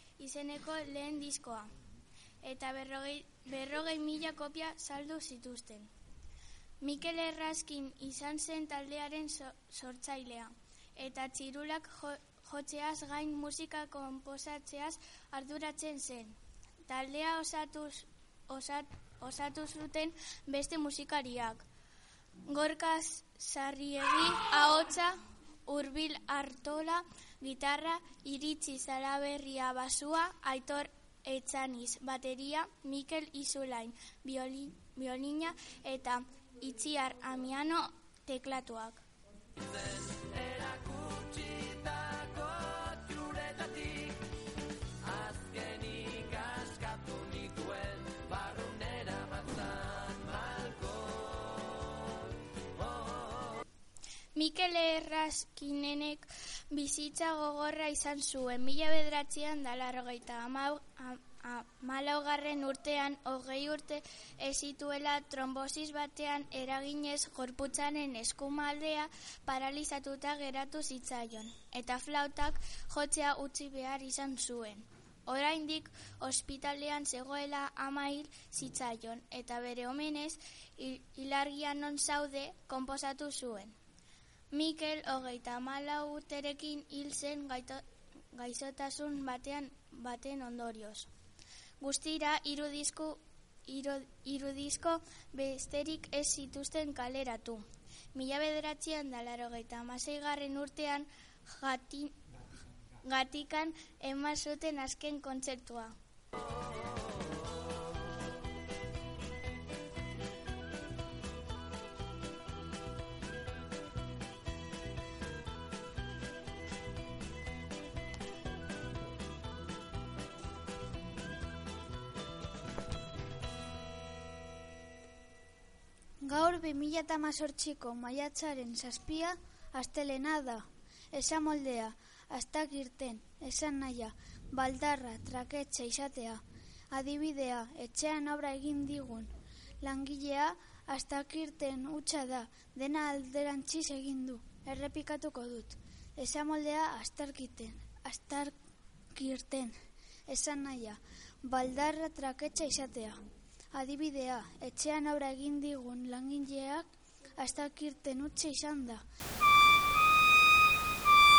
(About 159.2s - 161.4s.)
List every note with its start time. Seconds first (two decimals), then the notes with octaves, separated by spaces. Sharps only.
159.42 D6
159.96 D#6
161.07 D6